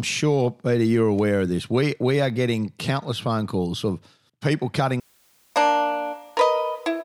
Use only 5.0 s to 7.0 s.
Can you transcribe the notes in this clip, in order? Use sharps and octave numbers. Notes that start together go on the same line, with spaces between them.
A#3 D4
A#4 B4 D#5
E4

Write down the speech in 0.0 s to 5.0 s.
sure Peta, you're aware of this. We we are getting countless phone calls of people cutting